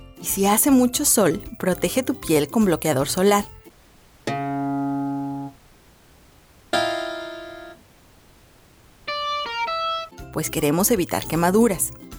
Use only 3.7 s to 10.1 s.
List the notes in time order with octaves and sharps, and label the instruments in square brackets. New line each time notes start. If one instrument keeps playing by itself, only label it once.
[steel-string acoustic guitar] C#3
[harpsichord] E4 F4 D#5 F5 G5 A#5
[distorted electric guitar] D5
A#4
E5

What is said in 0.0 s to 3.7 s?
y si hace mucho sol, protege tu piel con bloqueador solar